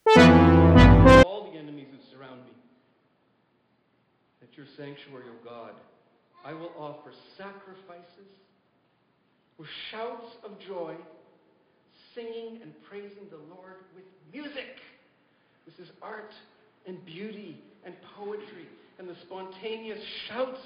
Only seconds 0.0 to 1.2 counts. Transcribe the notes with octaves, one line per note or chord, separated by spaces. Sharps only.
A4
F2 E3 B3 B4
A1 G2 E3 B3 B4
C4 C5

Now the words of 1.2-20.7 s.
all the enemies who surround me. At your sanctuary, O God, I will offer sacrifices with shouts of joy, singing and praising the Lord with music. This is art and beauty and poetry and the spontaneous shouts